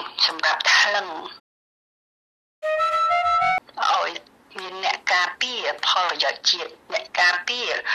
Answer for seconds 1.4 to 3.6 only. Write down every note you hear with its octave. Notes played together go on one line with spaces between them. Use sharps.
D#5
E6
E6
F5
E6
F#5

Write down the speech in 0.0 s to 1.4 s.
សម្រាប់ថ្លឹង